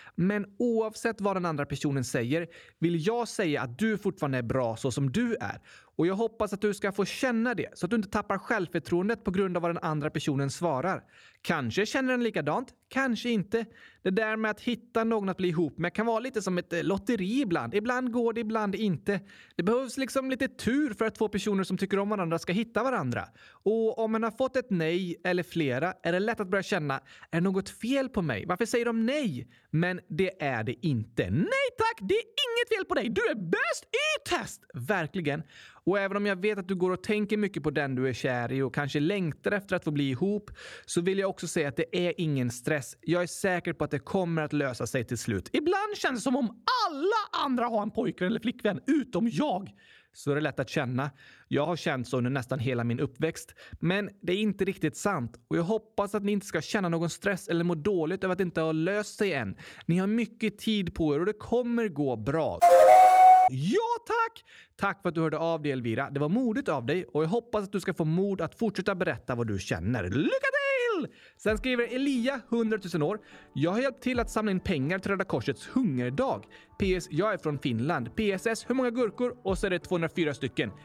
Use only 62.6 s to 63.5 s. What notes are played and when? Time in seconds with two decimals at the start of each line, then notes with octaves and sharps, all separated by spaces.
62.62 F5
62.70 C5
62.78 D#5
62.86 F#5